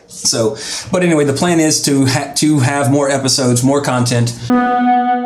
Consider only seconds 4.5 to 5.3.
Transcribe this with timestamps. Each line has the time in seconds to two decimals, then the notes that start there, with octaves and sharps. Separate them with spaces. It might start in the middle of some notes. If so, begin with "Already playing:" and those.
Already playing: B3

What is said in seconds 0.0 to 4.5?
So, but anyway, the plan is to ha- to have more episodes, more content.